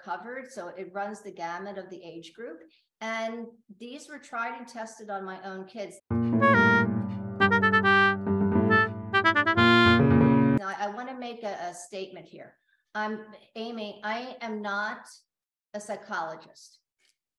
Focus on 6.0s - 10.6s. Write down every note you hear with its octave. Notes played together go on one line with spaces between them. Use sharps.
A#2
A2
C#5
G2 A#4
G2 G4
A#4
A4
A4
G4
G2
G2
G2
A2
A4
G4
E4
D4
E4
A#2 F4
A#2
C#3
A#2
C#3